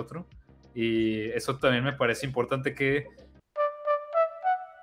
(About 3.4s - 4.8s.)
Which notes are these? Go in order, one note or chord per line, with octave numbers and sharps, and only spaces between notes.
D5
D5
E5
F#5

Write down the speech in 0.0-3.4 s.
otro. Y eso también me parece importante que